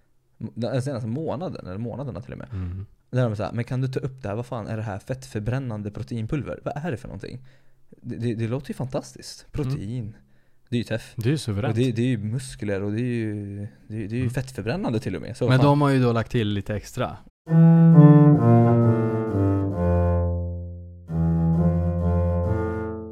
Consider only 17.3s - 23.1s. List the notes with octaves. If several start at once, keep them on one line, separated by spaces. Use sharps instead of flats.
E3
D3
A#2
A2
G2
F2
E2
F2
F2
A2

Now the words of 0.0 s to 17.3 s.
den senaste månaden, eller månaderna till och med. Mm. Där de säger men kan du ta upp det här, vad fan är det här fettförbrännande proteinpulver? Vad är det för någonting? Det, det, det låter ju fantastiskt. Protein. Det är ju teff. Det är ju Och suveränt. det, det är ju muskler och det är ju, det är, det är ju Mm. fettförbrännande till och med. Så Men fan. de har ju då lagt till lite extra.